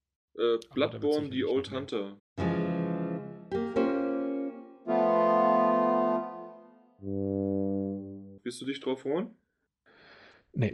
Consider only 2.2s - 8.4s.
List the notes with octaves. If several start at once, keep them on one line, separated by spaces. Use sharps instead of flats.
C#3 E3 F3 G#3
A#3 G4
A#3 C#4 F4 G4 C5
F3 A3 B3 F4
G2